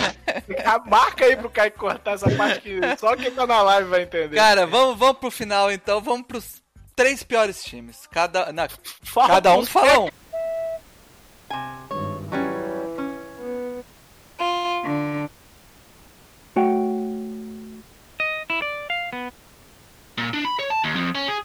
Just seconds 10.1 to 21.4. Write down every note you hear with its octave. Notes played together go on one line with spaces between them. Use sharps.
E5
C3 G#5
G#1 G2 C#5
E3 F#3 G3 C#4
C#4
B3
F4
D3
A3 F#4 C#5 F#5 G5
D#5
E4
D5
F5
B3
A#2
D4
B5
C#5
A5
D#2
F2
C#4
G#4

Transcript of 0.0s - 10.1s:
Ah, Marca aí pro Caio cortar essa parte que só quem tá na live vai entender. Cara, vamos, vamos pro final então, vamos pros três piores times. Cada, cada um fala um.